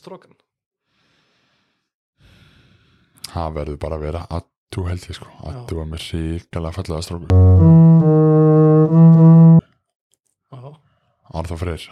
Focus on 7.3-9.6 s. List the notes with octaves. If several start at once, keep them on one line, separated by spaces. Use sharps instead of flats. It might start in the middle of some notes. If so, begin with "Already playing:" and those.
Already playing: F#2
E3
D#3
E3
E3